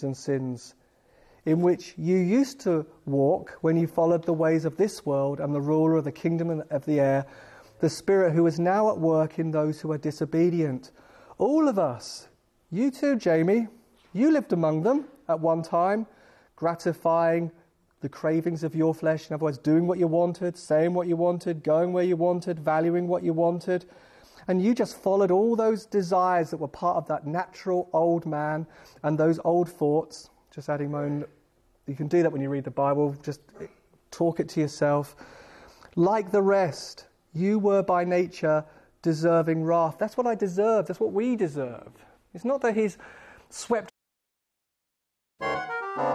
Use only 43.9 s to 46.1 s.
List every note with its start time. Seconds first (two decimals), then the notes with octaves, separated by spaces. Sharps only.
45.41 D2 D#3 A3 C#5 C6
45.55 F#5
45.69 A#4
45.81 G4
45.97 C#3 B3 C4 D4